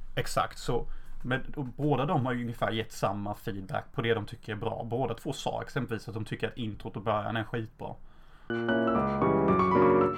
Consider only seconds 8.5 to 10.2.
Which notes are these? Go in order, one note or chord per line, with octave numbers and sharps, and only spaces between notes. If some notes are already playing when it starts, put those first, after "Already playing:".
Already playing: A#2 F#6
A#3 C#4 E4 F#6
E6
C#2 D6
C#3 E3 G3 C#6
F#2 D6
C#6
C#3 F#3 A#3 D4 B5
C#6
E6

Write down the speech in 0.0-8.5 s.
Exakt så. Men båda de har ju ungefär gett samma feedback på det de tycker är bra. Båda två sa exempelvis att de tycker att introt och början är skitbra.